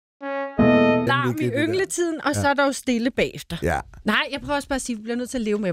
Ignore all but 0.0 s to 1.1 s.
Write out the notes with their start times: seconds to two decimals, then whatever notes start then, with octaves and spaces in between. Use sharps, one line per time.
0.22 C#4
0.59 E2 B2 G#3 A#3 A4 D#5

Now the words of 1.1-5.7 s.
larm Vicky, i yngletiden, og så er der jo stille bagefter. Ja. Nej, jeg prøver også bare at sige, at vi bliver nødt til at leve med